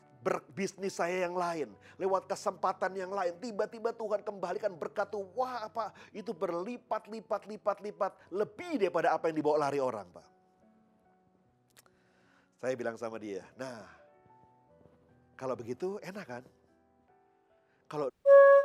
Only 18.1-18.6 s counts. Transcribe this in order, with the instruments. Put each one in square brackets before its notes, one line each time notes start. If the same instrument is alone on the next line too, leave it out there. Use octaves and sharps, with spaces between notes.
[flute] C#5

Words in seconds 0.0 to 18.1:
berbisnis saya yang lain, lewat kesempatan yang lain, tiba-tiba Tuhan kembalikan berkat tuh, wah apa, itu berlipat, lipat, lipat, lipat, lebih daripada apa yang dibawa lari orang Pak. Saya bilang sama dia, nah kalau begitu enak kan? Kalau